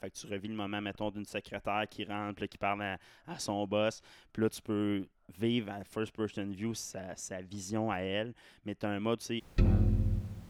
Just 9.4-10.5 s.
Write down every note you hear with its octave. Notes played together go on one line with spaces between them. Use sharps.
F1 F2 G#2